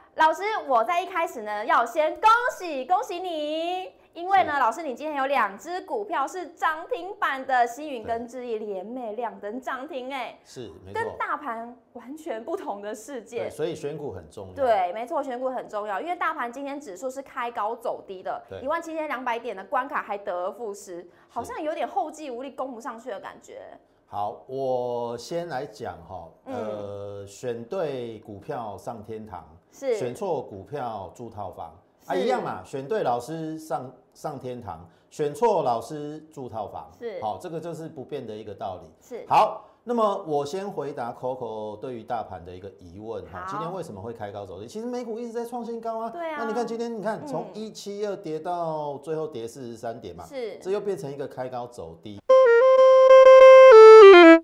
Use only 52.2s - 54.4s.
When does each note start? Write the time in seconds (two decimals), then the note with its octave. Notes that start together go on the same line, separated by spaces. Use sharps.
52.30 C5
52.46 A#4
52.61 C5
52.77 C5
53.10 C5
53.25 C5
53.41 C5
53.72 A4
54.03 G4
54.13 F4
54.24 E4